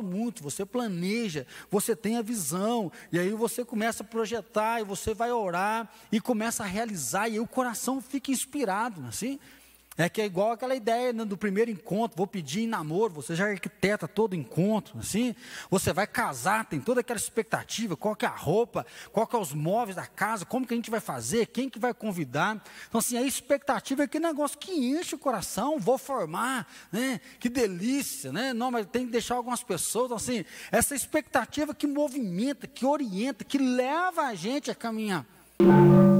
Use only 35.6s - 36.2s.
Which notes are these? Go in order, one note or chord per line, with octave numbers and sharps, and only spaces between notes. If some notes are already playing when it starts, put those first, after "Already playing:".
Already playing: G3 F4
D3
G3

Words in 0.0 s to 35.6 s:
muito. Você planeja, você tem a visão, e aí você começa a projetar, e você vai orar, e começa a realizar, e aí o coração fica inspirado, assim. É que é igual aquela ideia né, do primeiro encontro, vou pedir em namoro, você já arquiteta todo encontro, assim, você vai casar, tem toda aquela expectativa, qual que é a roupa, qual que é os móveis da casa, como que a gente vai fazer, quem que vai convidar. Então, assim, a expectativa é aquele negócio que enche o coração, vou formar, né? Que delícia, né? Não, mas tem que deixar algumas pessoas, então, assim, essa expectativa que movimenta, que orienta, que leva a gente a caminhar.